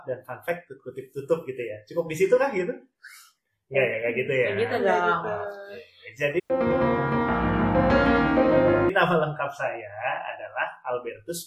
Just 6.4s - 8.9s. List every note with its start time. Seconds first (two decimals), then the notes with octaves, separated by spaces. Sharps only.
6.50 F3 C4
6.61 A#3
6.66 D#2 C4
6.81 C#3 A#3
6.97 D#2
7.12 D#3 A#3
7.28 A#1
7.44 G#2
7.59 A#1
7.75 D#2 C4
7.90 D#2 A#3 C#4
8.06 D#3 A#3 C#4
8.21 D#3
8.37 F3 C4 D#4
8.52 G#1 C4 D#4
8.68 C#4 F4